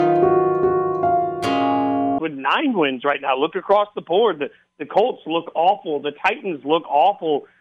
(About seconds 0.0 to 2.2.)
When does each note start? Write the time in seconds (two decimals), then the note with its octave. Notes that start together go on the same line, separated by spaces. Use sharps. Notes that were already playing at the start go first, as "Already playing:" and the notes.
Already playing: D#3 F#3 B3 D#4 F4
0.22 F#4
0.63 F#4
1.03 F5
1.42 A#2 G#3 C#4 G#4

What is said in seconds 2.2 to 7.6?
with nine wins right now. Look across the board. The, the Colts look awful. The Titans look awful.